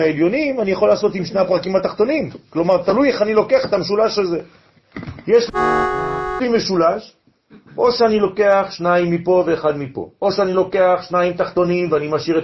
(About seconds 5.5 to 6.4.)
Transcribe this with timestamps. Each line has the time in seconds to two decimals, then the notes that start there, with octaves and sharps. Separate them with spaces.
5.54 D#2 F#4 G#4
5.90 C#3 E3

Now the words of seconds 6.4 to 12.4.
לי משולש, או שאני לוקח שניים מפה ואחד מפה, או שאני לוקח שניים תחתונים ואני משאיר